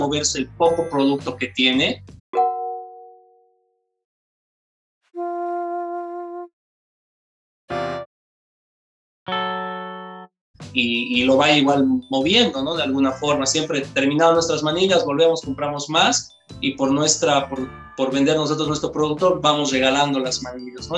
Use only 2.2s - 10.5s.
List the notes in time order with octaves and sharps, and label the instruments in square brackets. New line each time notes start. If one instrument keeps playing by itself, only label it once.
[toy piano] F#4 A#4 F#5
[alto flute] F4
[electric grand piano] E2 C3 [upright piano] F4 [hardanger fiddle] D5
[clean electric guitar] F#3 A4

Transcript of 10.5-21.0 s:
y, y, lo vaya igual moviendo, ¿no? De alguna forma. Siempre terminado nuestras manillas, volvemos, compramos más y por nuestra, por, por vender nosotros nuestro producto, vamos regalando las manillas, ¿no?